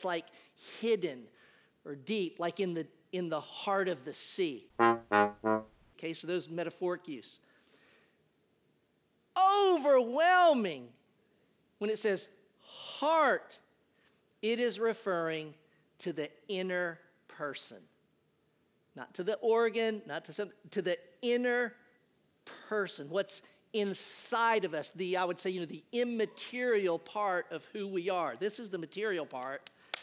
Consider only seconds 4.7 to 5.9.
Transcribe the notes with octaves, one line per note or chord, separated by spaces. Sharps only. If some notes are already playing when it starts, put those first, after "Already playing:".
A#2
G#2
A2